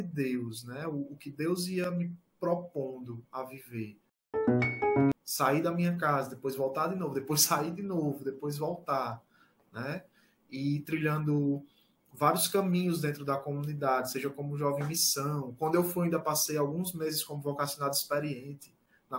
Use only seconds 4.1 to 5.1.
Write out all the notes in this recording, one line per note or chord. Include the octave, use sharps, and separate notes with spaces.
A4
B2
C#7
G#4
C#3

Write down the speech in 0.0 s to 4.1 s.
Deus, né, o, o que Deus ia me propondo a viver,